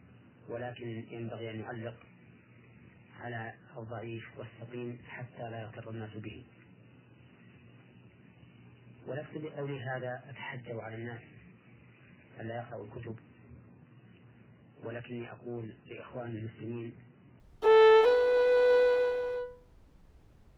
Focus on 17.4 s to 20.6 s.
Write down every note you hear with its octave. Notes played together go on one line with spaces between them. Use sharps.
A4
B4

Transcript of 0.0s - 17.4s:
ولكن ينبغي أن يعلق على الضعيف والسقيم حتى لا يغتر الناس به. ولست بقولي هذا أتحجر على الناس ألا يقرأوا الكتب ولكني أقول لإخوان المسلمين